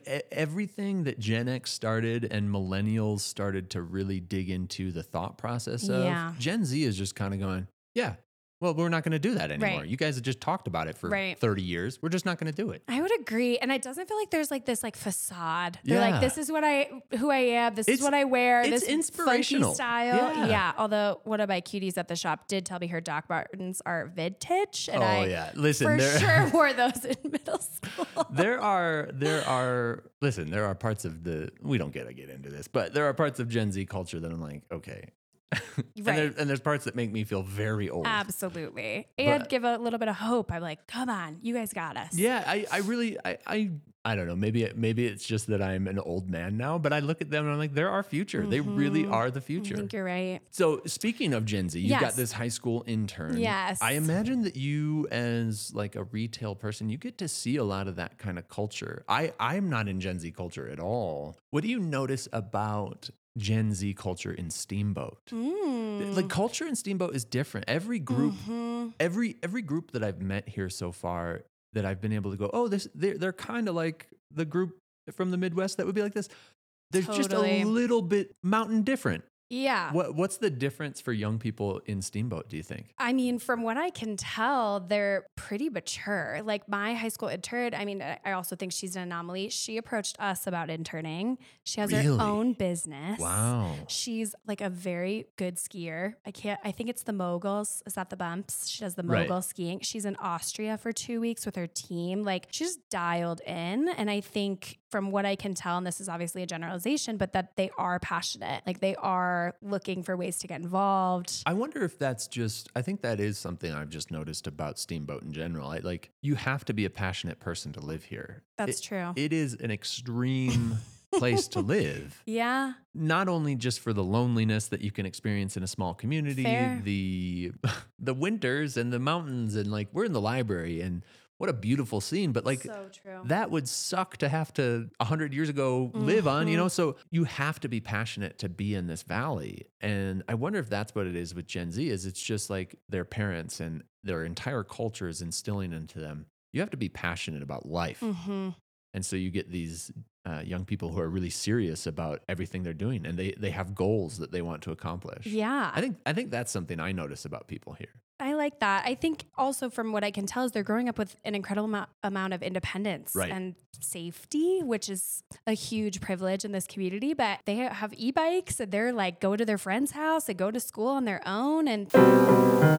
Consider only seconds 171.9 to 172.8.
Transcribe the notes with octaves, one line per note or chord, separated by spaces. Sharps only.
B2 G3 C4
B2 G3 C4
D#3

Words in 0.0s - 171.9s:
everything that Gen X started and millennials started to really dig into the thought process of, Yeah. Gen Z is just kind of going, yeah, well, we're not going to do that anymore. Right. You guys have just talked about it for Right. 30 years. We're just not going to do it. I would agree. And it doesn't feel like there's like this like facade. They're Yeah. like, this is what I, who I am. This is what I wear. it's this inspirational. style. Yeah. Although one of my cuties at the shop did tell me her Doc Martens are vintage. And oh, I yeah. Listen, for there, sure wore those in middle school. there are there are listen there are parts of the we don't get to get into this but there are parts of gen z culture that i'm like okay and, there, and there's parts that make me feel very old Absolutely. And But- give a little bit of hope. I'm like, come on, you guys got us. yeah i, I really I, I i don't know maybe it, maybe it's just that i'm an old man now but i look at them and i'm like they're our future they really are the future. I think you're right. so speaking of gen z you've got this high school intern Yes. i imagine that you as like a retail person you get to see a lot of that kind of culture i i'm not in gen z culture at all what do you notice about gen z culture in steamboat Mm. like culture in steamboat is different every group Mhm. every every group that i've met here so far that i've been able to go oh this they're, they're kind of like the group from the midwest that would be like this. There's just a little bit mountain different Yeah. what what's the difference for young people in Steamboat? Do you think? I mean, from what I can tell, they're pretty mature. Like my high school intern, I mean, I also think she's an anomaly. She approached us about interning. She has Really? her own business. Wow. She's like a very good skier. I can't, I think it's the moguls. Is that the bumps? She does the Right. mogul skiing. She's in Austria for two weeks with her team. Like she's dialed in. And I think from what I can tell, and this is obviously a generalization, but that they are passionate. Like they are looking for ways to get involved. I wonder if that's just. I think that is something I've just noticed about Steamboat in general. I like you have to be a passionate person to live here. That's It- true. It is an extreme place to live. yeah. Not only just for the loneliness that you can experience in a small community, Fair. the the winters and the mountains, and like we're in the library, and what a beautiful scene. But like so true. that would suck to have to a hundred years ago live on, Mm-hmm. you know? So you have to be passionate to be in this valley. And I wonder if that's what it is with Gen Z is it's just like their parents and their entire culture is instilling into them. You have to be passionate about life. hmm And so you get these uh, young people who are really serious about everything they're doing and they, they have goals that they want to accomplish. Yeah. I think I think that's something I notice about people here. I like that. I think also from what I can tell is they're growing up with an incredible amou- amount of independence Right. and safety, which is a huge privilege in this community. But they have e-bikes and they're like go to their friend's house and go to school on their own and